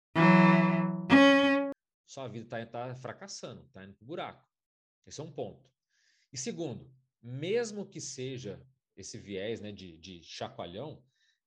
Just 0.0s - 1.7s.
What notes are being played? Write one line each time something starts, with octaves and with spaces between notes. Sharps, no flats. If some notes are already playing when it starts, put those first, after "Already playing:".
E3 F#3
C#4